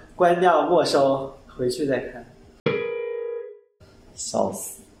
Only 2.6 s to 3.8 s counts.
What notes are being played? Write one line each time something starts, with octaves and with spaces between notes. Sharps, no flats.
G#4 A#4 B4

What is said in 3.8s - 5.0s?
笑死！